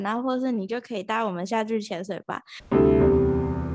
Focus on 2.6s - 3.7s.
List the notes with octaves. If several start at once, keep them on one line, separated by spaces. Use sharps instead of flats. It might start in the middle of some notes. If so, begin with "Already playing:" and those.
D2 C3 G3 E4 A4
E2 C3 G3